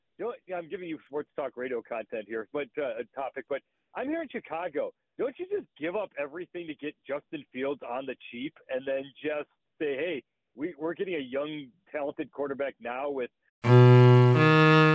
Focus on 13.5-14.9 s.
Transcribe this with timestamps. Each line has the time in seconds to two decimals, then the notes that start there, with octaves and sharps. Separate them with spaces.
13.66 B2
14.38 D#3